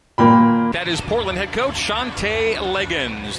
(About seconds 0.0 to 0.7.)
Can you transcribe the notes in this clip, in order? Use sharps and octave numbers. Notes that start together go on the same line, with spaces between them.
A#2 A#3 G5 B5